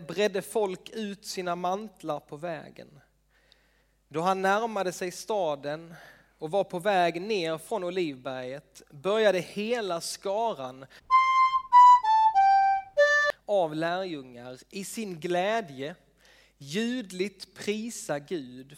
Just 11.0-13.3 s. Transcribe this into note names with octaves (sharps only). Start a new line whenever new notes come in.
C6
B5
A5
G5
D5